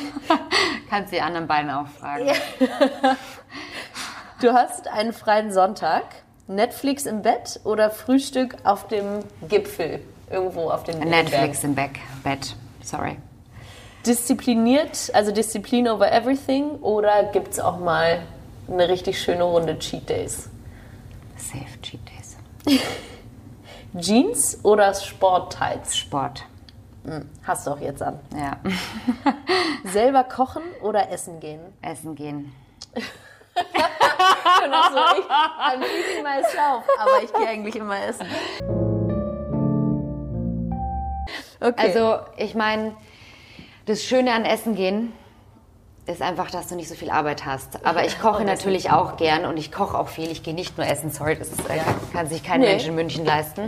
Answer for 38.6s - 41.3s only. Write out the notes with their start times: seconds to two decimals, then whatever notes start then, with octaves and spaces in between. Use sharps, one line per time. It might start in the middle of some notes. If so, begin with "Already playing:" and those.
Already playing: A#1 C#5
38.69 A2 F3 G#3
39.09 D2 D5
39.50 C#3 F3 A3 D4
39.91 B1
40.30 A#2 F3 A#3
40.71 C#2 G5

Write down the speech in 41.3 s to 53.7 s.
Okay. Also, ich meine, das Schöne an Essen gehen ist einfach, dass du nicht so viel Arbeit hast. Aber ich koche natürlich auch gern und ich koche auch viel. Ich gehe nicht nur essen, sorry, das ist, äh, kann sich kein Nee. Mensch in München leisten.